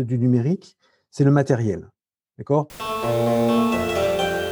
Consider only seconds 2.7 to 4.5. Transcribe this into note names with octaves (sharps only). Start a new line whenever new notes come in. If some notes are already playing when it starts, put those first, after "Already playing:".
A3
A#2
A#2
A3
F2 E5
E5
G3 D5
F2 G5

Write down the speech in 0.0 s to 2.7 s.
du numérique, c'est le matériel. D'accord?